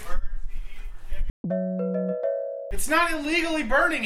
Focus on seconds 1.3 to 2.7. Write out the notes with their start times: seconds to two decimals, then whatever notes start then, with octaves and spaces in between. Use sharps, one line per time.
1.44 E3
1.50 F#3 C#5 E5
1.79 B4
1.94 B4 D#5
2.09 B4 D#5
2.23 C#5 E5